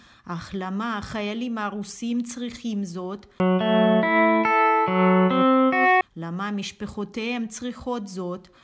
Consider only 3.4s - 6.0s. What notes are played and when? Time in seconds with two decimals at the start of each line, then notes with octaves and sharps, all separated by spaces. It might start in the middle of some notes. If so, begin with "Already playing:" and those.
Already playing: F#3
3.60 A3
4.03 E4
4.45 A4
4.88 F#3
5.31 C4
5.72 F#4